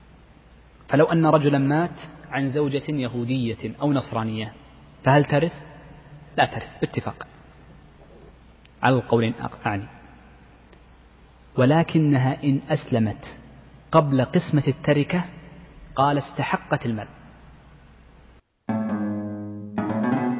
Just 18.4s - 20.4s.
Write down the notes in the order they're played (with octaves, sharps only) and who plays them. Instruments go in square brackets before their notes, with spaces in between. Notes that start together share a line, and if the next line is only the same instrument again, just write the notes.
[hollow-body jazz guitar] A2
G#2
G#2
A2
B2
C3
B2